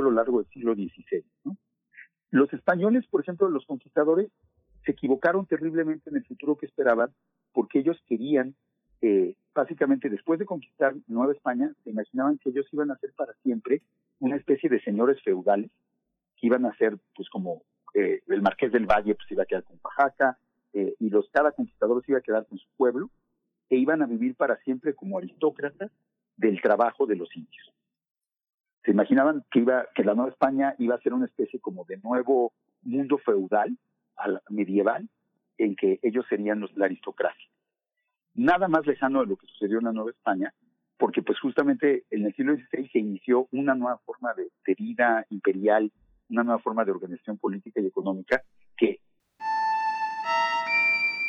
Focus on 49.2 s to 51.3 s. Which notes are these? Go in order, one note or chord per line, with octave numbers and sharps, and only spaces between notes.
A5
E5 A#5
D7